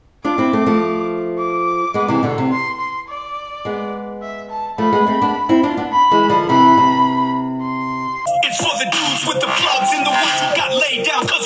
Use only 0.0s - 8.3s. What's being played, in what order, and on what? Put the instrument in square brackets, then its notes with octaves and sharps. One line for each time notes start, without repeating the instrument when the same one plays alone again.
[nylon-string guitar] D4 F4 [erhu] D6
[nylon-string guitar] C4 E4
A3 C4
F3 A3
[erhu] D6
[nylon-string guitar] G#3 B3
C3 E3
B2 D3
C3
[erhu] C6
C6
D5
[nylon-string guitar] G#3 B3
[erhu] E5
A5
[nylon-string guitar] F3 A3 [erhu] B5
[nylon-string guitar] G#3 B3
A3 C4
B3 D4
C4 E4
D4 F4
B3 D4
[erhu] B5
[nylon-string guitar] E3 G#3
D3 F3
[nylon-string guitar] C3 E3 [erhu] B5
[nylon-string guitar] C3
[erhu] C6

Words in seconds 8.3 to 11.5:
It's for the dudes with the plugs and the ones who got laid down cause